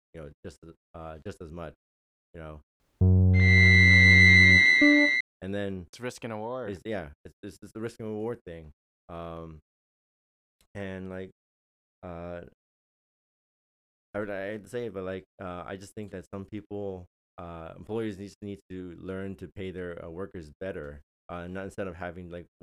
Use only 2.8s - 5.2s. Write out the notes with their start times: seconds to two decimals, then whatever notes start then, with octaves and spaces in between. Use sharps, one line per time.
3.01 F#2
3.40 B6 C7
4.81 D4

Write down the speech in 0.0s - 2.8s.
you know just uh just as much you know